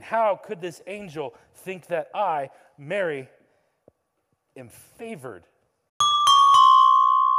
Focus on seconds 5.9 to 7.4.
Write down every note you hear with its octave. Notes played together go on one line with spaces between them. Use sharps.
D6
C#6
C6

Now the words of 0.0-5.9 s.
How could this angel think that I, Mary, am favored?